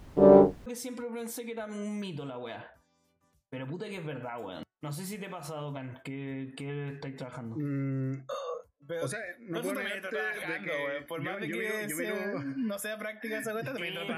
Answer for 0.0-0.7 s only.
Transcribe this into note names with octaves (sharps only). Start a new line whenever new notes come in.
F#2 D3 G3